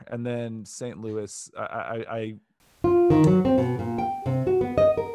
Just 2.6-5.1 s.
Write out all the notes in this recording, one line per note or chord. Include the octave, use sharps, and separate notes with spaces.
F4
D#3
F#3
C4
B2
A#2
G5
C3
F#4
B3
D#5
A#4